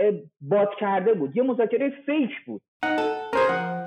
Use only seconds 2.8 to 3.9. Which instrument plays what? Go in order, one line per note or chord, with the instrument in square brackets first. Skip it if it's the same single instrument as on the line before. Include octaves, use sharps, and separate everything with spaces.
[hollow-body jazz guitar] D#4 [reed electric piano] F#5
[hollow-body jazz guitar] A4
[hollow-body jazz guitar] C#4 G#4 [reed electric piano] A#4 C5
[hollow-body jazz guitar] F3 [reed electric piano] F#5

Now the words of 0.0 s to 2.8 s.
باد کرده بود یه مذاکره فیک بود.